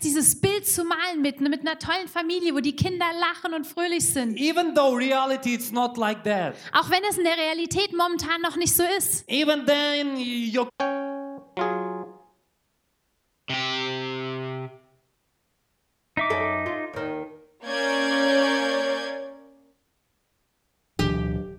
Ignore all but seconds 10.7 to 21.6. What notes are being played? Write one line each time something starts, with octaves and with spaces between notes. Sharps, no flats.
C#4 C#5 G5
F#3 F4 G#4
C3 G4
D#4 E5 D6
F#2 A4
F4
D#2 D#3
A#3 C#4 C#5 D5 G6 G#6
D1 D2 B2 E3 F#3 D4 G4